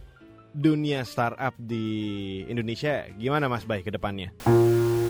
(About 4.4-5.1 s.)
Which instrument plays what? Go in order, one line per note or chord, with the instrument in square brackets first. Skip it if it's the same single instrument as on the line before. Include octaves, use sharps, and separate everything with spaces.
[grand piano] A#2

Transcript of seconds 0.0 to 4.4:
dunia startup di Indonesia gimana Mas Bay ke depannya?